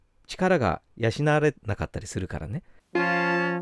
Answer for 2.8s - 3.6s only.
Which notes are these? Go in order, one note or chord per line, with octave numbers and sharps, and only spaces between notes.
F3 C#4 F4 A5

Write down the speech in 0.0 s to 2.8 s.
力が養われなかったりするからね。